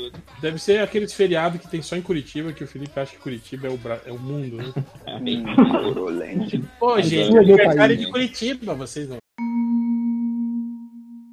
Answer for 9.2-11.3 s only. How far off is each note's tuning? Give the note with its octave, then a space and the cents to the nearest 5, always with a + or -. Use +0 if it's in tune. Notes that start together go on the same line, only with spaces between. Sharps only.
A#3 +10